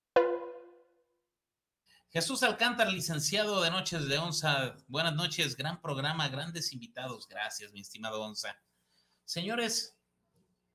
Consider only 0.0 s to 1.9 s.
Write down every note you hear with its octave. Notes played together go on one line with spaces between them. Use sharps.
F4 B4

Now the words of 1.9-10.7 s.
Jesús Alcántara, licenciado de Noches de Onza. Buenas noches, gran programa, grandes invitados. Gracias, mi estimado Onza. Señores,